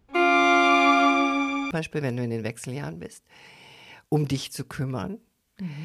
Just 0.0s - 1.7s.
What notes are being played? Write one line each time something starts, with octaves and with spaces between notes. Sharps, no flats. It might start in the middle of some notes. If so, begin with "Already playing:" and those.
C#4 F4 D6